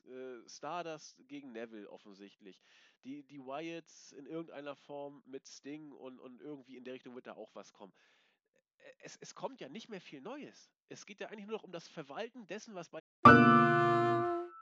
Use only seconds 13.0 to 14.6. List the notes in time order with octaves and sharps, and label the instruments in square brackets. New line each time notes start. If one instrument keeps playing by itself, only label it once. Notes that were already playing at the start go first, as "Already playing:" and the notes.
[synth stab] B2 D3 A#3 [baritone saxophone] F4 [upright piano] D6 E6 F#6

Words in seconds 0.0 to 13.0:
Äh, Stardust gegen Neville offensichtlich. Die, die Wyatts in irgendeiner Form mit Sting und, und irgendwie in der Richtung wird da auch was kommen. Es, es kommt ja nicht mehr viel Neues. Es geht ja eigentlich nur noch um das Verwalten dessen, was bei